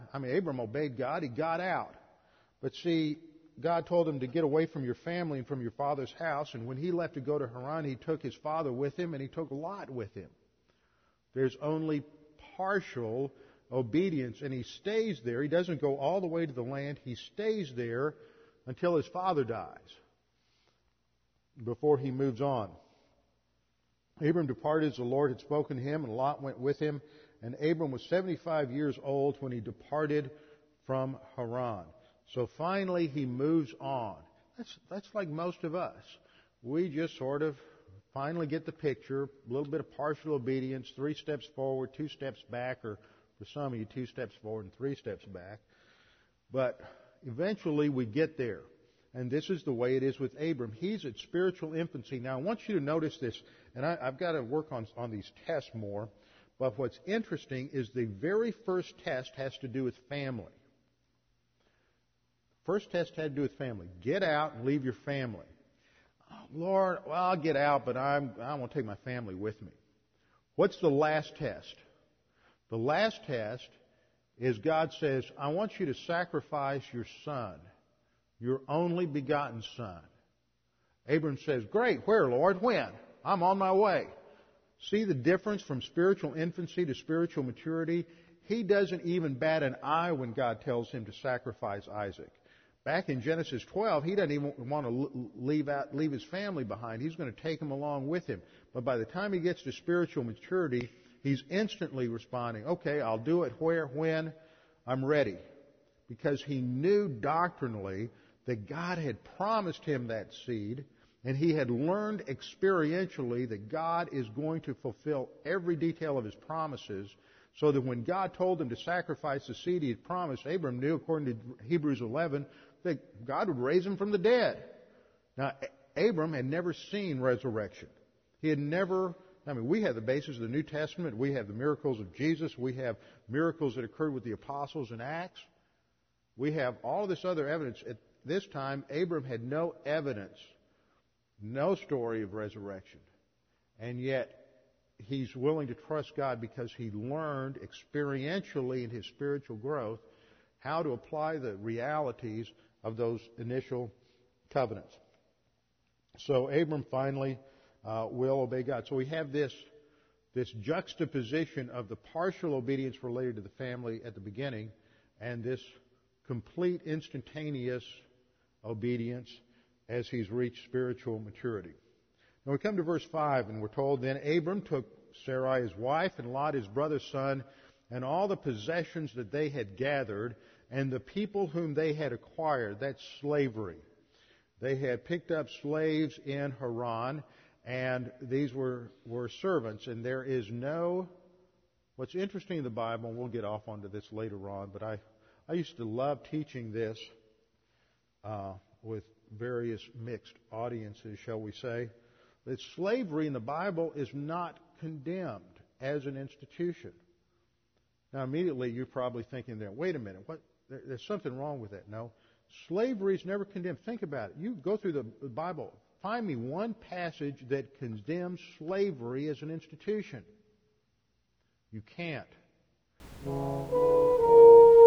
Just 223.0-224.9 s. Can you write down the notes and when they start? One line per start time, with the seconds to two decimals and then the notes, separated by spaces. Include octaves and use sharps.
223.22 E2 C#3 E3
223.70 E2 D3 B4
224.20 E2 C#3 E3 A#4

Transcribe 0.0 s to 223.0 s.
I mean, Abram obeyed God. He got out. But see, God told him to get away from your family and from your father's house. And when he left to go to Haran, he took his father with him and he took Lot with him. There's only partial obedience and he stays there. He doesn't go all the way to the land. He stays there until his father dies before he moves on. Abram departed as the Lord had spoken to him and Lot went with him and Abram was 75 years old when he departed from Haran. So finally he moves on. That's, that's like most of us. We just sort of finally get the picture, a little bit of partial obedience, three steps forward, two steps back, or for some of you, two steps forward and three steps back. But eventually we get there. And this is the way it is with Abram. He's at spiritual infancy. Now I want you to notice this, and I, have got to work on, on these tests more, but what's interesting is the very first test has to do with family. First test had to do with family. Get out and leave your family. Oh, Lord, well, I'll get out, but I'm, I want to take my family with me. What's the last test? The last test is God says, I want you to sacrifice your son, your only begotten son. Abram says, Great, where, Lord? When? I'm on my way. See the difference from spiritual infancy to spiritual maturity? He doesn't even bat an eye when God tells him to sacrifice Isaac. Back in Genesis 12, he doesn't even want to leave out, leave his family behind. He's going to take them along with him. But by the time he gets to spiritual maturity, he's instantly responding, okay, I'll do it where, when, I'm ready. Because he knew doctrinally that God had promised him that seed, and he had learned experientially that God is going to fulfill every detail of his promises, so that when God told him to sacrifice the seed he had promised, Abram knew, according to Hebrews 11, that God would raise him from the dead. Now, Abram had never seen resurrection. He had never I mean, we have the basis of the New Testament. We have the miracles of Jesus. We have miracles that occurred with the apostles in Acts. We have all this other evidence. This time, Abram had no evidence, no story of resurrection. And yet, he's willing to trust God because he learned experientially in his spiritual growth how to apply the realities of those initial covenants. So Abram finally uh, will obey God. So we have this this juxtaposition of the partial obedience related to the family at the beginning and this complete instantaneous obedience as he's reached spiritual maturity. Now we come to verse 5 and we're told then Abram took Sarai his wife and Lot his brother's son and all the possessions that they had gathered and the people whom they had acquired. That's slavery. They had picked up slaves in Haran and these were, were servants, and there is no, what's interesting in the Bible, and we'll get off onto this later on, but I, I used to love teaching this, uh, with various mixed audiences, shall we say, that slavery in the Bible is not condemned as an institution. Now immediately you're probably thinking there, wait a minute, what, there's something wrong with that. No. Slavery is never condemned. Think about it. You go through the Bible Find me one passage that condemns slavery as an institution. You can't.